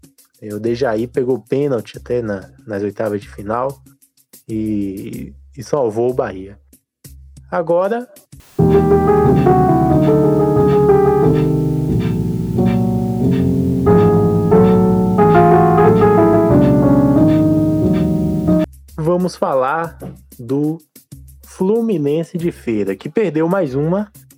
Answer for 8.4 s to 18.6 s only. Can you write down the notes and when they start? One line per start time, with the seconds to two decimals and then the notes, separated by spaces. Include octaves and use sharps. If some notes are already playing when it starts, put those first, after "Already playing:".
8.58 E1 D#2 D#3 G4
8.74 G4
8.91 G4
9.07 G#4
9.24 D2 C3 D#3 F#3 G4
9.46 F#4
9.68 E4
9.90 D2 D3 F#3 D#4
10.07 A4
10.23 G#4
10.39 G#4
10.56 D2 C#3 F#3 G#4
10.72 G#4
10.88 G4
11.05 G#4
11.22 C2 C3 D#3 A4
11.89 B1 A2 E3
12.54 C2 A#2 F#3
13.20 F#1 F2 C3
13.86 A1 G#2 F3 G#4
14.51 B1 A2 F#3 A4
15.18 A1 G#2 E3 G#4
15.35 F4
15.51 F#4
15.77 G#4
15.83 A#1 A2 F#3 A4
16.01 G#4
16.17 E4
16.33 E4
16.49 C#2 B2 F#3 D4
16.82 C#4
17.16 A#1 G#2 D#3 D#4
17.82 E1 D#2 D#3 F#3
18.47 F3 D#4